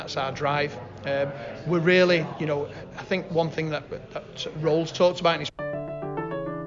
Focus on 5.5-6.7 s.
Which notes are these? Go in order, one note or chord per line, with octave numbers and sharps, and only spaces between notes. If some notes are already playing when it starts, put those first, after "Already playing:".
D3 D5
D3 E5
D3 E5
D3 G4
E3 A4
C#3 C#5
E3 D4